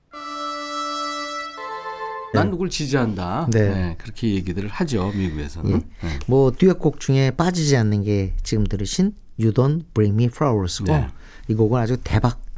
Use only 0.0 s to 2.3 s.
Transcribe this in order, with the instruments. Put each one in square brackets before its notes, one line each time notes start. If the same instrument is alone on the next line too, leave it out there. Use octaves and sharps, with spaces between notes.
[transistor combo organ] D4 [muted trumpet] E5
[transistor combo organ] A4 C5